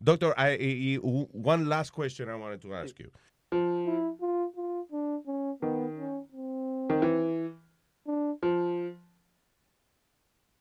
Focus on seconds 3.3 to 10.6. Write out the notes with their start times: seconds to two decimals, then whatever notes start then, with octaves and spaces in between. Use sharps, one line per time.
3.52 F3
3.86 E4
4.21 F4
4.56 F4
4.92 D4
5.27 C#4
5.62 D#3 B3
5.96 C#4
6.32 C4
6.90 D#3
7.02 E3
8.07 D4
8.43 F3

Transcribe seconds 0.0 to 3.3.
Doctor, I- y, y u- one last question I wanted to ask you.